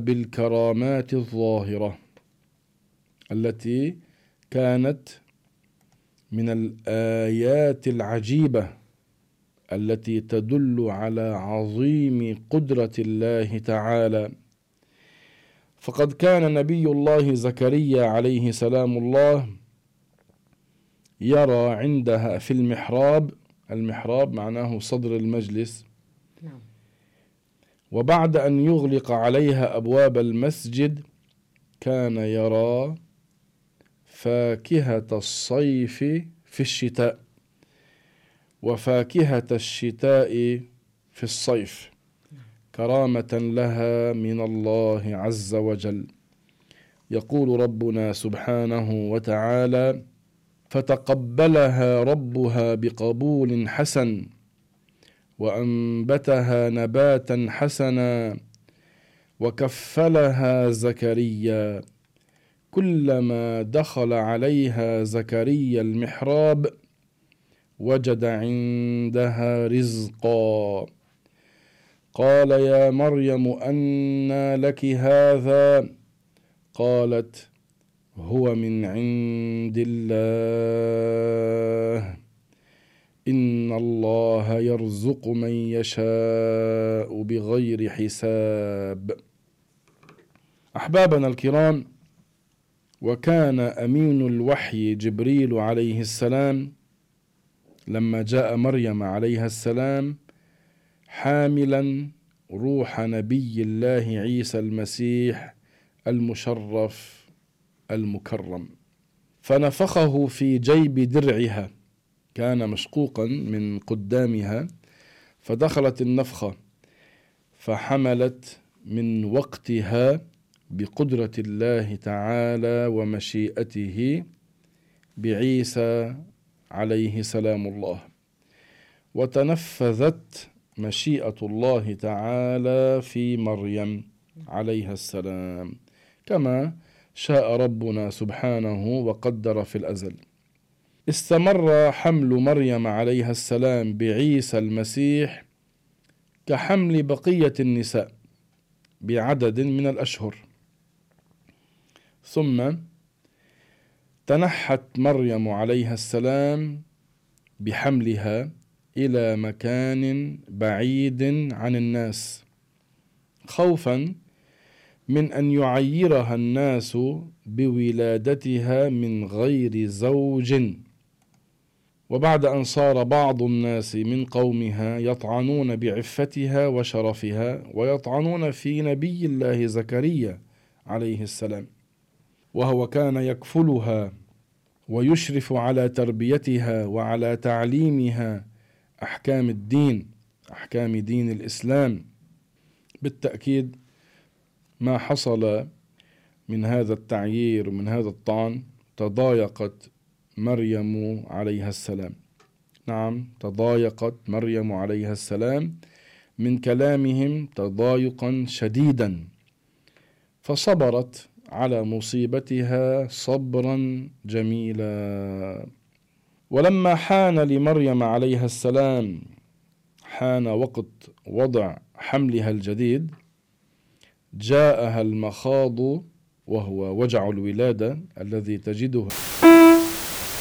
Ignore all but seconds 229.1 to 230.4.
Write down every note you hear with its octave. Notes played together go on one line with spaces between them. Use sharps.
E4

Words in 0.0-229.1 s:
بالكرامات الظاهرة التي كانت من الآيات العجيبة التي تدل على عظيم قدرة الله تعالى. فقد كان نبي الله زكريا عليه سلام الله يرى عندها في المحراب المحراب معناه صدر المجلس نعم. وبعد أن يغلق عليها أبواب المسجد كان يرى فاكهة الصيف في الشتاء وفاكهة الشتاء في الصيف كرامة لها من الله عز وجل. يقول ربنا سبحانه وتعالى فتقبلها ربها بقبول حسن وأنبتها نباتا حسنا وكفلها زكريا. كلما دخل عليها زكريا المحراب وجد عندها رزقا. قال يا مريم أنى لك هذا؟ قالت هو من عند الله. إن الله يرزق من يشاء بغير حساب. أحبابنا الكرام وكان أمين الوحي جبريل عليه السلام لما جاء مريم عليها السلام حاملا روح نبي الله عيسى المسيح المشرف المكرم. فنفخه في جيب درعها. كان مشقوقا من قدامها. فدخلت النفخة. فحملت من وقتها بقدرة الله تعالى ومشيئته بعيسى عليه سلام الله. وتنفذت مشيئة الله تعالى في مريم عليها السلام. كما شاء ربنا سبحانه وقدر في الأزل. استمر حمل مريم عليها السلام بعيسى المسيح كحمل بقية النساء بعدد من الأشهر. ثم تنحت مريم عليها السلام بحملها إلى مكان بعيد عن الناس. خوفا من أن يعيرها الناس بولادتها من غير زوج. وبعد أن صار بعض الناس من قومها يطعنون بعفتها وشرفها ويطعنون في نبي الله زكريا عليه السلام. وهو كان يكفلها ويشرف على تربيتها وعلى تعليمها أحكام الدين أحكام دين الإسلام. بالتأكيد ما حصل من هذا التعيير ومن هذا الطعن تضايقت مريم عليها السلام. نعم تضايقت مريم عليها السلام من كلامهم تضايقا شديدا. فصبرت على مصيبتها صبرا جميلا. ولما حان لمريم عليها السلام حان وقت وضع حملها الجديد جاءها المخاض وهو وجع الولادة الذي تجده